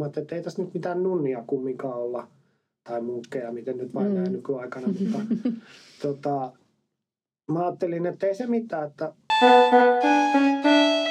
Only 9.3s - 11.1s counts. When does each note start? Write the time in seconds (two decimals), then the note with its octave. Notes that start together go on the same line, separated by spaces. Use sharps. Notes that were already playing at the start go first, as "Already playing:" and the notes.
Already playing: A5
9.42 B3
9.72 B3
10.03 D4 G#5
10.34 C#4
10.64 D4 E5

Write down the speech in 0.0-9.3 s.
ajattelin, että ei tässä nyt mitään nunnia kumminkaan olla tai munkkeja, miten nyt vain Mm. mm. näin nykyaikana, mutta tota, mä ajattelin, että ei se mitään, että